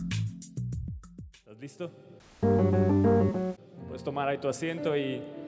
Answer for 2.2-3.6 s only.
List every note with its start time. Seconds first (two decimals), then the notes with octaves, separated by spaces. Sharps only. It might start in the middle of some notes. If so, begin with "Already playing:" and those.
2.43 G2 A#3
2.59 F#3
2.73 F#3
2.89 D4
3.04 A#3
3.20 F#3
3.34 F#3